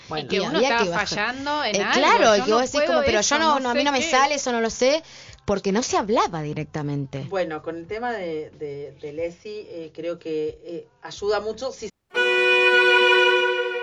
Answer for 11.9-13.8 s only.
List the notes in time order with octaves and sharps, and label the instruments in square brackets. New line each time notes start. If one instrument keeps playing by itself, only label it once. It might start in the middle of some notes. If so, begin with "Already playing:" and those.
[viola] F#4 B4